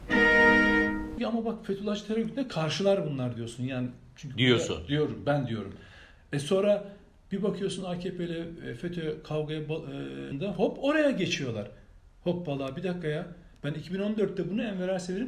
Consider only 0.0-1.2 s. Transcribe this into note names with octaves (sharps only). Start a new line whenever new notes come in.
G#3 B3 D#4 A#4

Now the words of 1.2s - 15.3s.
ki ama bak Fethullahçı terör örgütüne karşılar bunlar diyorsun. Yani çünkü Diyorsun. diyorum ben diyorum. E sonra bir bakıyorsun AKP ile FETÖ kavgaya e, hop oraya geçiyorlar. Hoppala bir dakika ya. Ben 2014'te bunu Enver Ersever'in